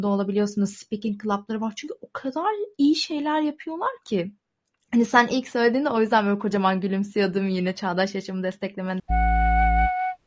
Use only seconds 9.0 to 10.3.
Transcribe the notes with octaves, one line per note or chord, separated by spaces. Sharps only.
A1 F#5